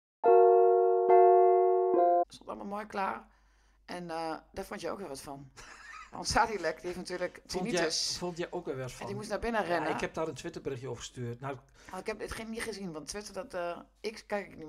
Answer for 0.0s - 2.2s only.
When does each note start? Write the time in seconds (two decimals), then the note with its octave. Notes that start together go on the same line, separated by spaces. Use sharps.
0.24 F#4 A#4 F5 A5
1.09 F#4 A#4 F5 A5
1.94 F4 C5 F5